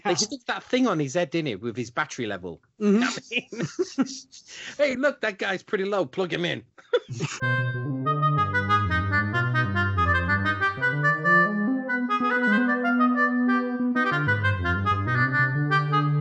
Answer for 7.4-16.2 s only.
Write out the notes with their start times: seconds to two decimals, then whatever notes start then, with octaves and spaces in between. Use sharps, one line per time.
7.42 B2 C5
7.58 B2
7.74 B2
7.85 D3
7.90 C3
8.06 D3 D#5
8.22 D#5
8.37 G2 G#4
8.54 B4
8.69 G#2 G#4
8.85 F2
8.90 D#4
9.01 G2
9.12 D4
9.17 G#2
9.33 B2 F4
9.54 D#4
9.65 G2
9.75 F4
9.97 F2 G#4
10.06 D5
10.14 C5
10.29 G2 D4
10.45 D#4
10.61 G4
10.77 C3 B4
10.93 D3
11.03 D5
11.08 D#3
11.24 F3 D5
11.46 G#3
11.68 C4
11.88 B3 B4
12.10 G#4
12.20 B3 G#4
12.31 B4
12.36 B3
12.42 B4
12.47 G#3
12.52 C5
12.58 B3
12.68 D5
12.84 F5
13.00 D#5
13.16 D5
13.48 G4
13.80 B3
13.96 B3 D#4
14.05 G4
14.12 D3 F4
14.27 G#2 B4
14.44 G2 C5
14.59 F2
14.65 F4
14.75 G2
14.86 G#4
14.91 G2
15.07 B2 D#4
15.16 D4
15.23 C3
15.33 D4
15.39 C3
15.55 D3
15.71 G4
15.93 G#4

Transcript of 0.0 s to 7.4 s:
they stuck that thing on his head didn't it with his battery level Mhm. I mean, hey look that guy's pretty low plug him in